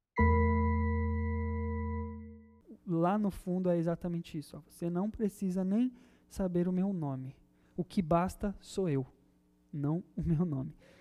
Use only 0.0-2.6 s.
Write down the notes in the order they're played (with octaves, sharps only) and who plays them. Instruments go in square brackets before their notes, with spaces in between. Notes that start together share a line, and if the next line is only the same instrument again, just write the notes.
[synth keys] E2 A3 A#4 B5 B6 C7